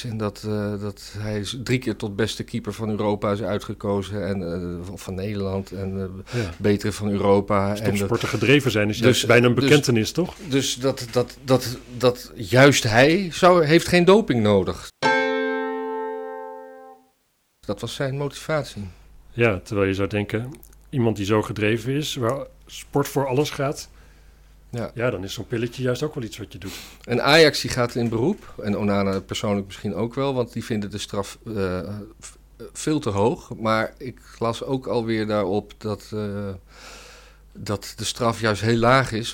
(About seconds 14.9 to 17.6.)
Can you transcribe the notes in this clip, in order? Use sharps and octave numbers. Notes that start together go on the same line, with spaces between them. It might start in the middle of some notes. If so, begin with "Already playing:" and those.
C4 A4